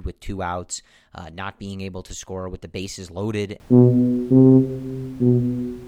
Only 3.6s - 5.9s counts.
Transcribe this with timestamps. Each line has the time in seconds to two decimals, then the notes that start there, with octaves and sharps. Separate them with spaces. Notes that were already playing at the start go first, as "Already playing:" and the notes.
3.72 B2
4.31 C3
5.20 B2